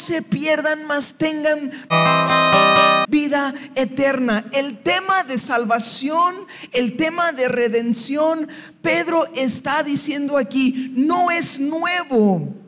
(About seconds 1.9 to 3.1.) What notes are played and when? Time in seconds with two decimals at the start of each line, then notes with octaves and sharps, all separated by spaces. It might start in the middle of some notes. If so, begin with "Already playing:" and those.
Already playing: E3 G3 D#5
2.05 C4
2.29 C4 D#5
2.52 G3
2.76 G3